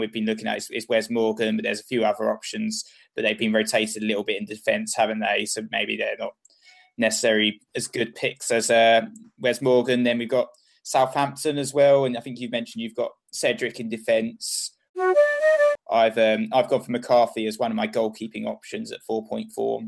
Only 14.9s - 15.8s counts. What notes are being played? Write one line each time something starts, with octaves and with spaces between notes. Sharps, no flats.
F#4
D5
D#5
D5